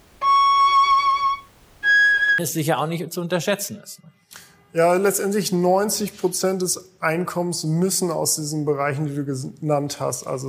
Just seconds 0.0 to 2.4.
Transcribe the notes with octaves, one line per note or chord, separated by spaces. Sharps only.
C#6
G#6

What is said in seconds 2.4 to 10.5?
ist, sicher auch nicht zu unterschätzen ist. Ja, letztendlich 90 Prozent des Einkommens müssen aus diesen Bereichen, die du genannt hast, also